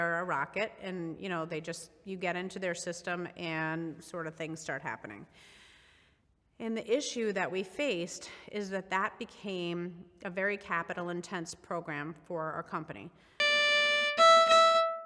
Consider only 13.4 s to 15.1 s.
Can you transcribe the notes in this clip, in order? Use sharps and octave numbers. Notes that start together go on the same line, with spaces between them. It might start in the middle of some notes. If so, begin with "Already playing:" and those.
Already playing: D5
E5
E5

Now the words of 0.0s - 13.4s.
are a rocket, and you know, they just you get into their system and sort of things start happening. And the issue that we faced is that that became a very capital intense program for our company.